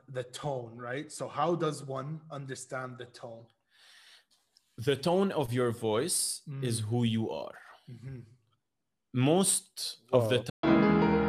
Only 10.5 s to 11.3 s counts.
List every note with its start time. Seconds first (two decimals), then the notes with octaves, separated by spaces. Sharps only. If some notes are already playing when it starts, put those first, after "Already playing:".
10.63 D#2 C#3 E3 G#3 E4
10.82 G#4
11.02 A#4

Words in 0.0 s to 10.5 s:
the tone, right? So how does one understand the tone? the tone of your voice is who you are most of the Wow.